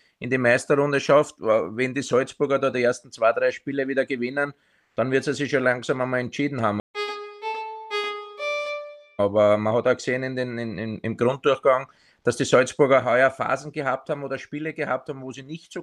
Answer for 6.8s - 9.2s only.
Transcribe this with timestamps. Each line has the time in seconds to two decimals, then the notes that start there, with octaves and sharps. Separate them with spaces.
6.95 G#4
7.42 A4
7.91 G#4
8.39 D5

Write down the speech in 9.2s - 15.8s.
Aber man hat auch gesehen in den, in, in, im Grunddurchgang, dass die Salzburger heuer Phasen gehabt haben oder Spiele gehabt haben, wo sie nicht so